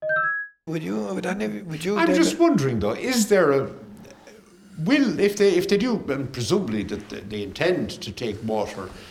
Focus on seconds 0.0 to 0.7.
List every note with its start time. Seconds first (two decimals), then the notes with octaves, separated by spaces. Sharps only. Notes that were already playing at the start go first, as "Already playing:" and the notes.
0.02 D#5
0.09 G6
0.16 E6
0.23 G#6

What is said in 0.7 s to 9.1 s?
Would you? Would any? Would you? I'm David? just wondering though, is there a will if they if they do and presumably that they- they intend to take water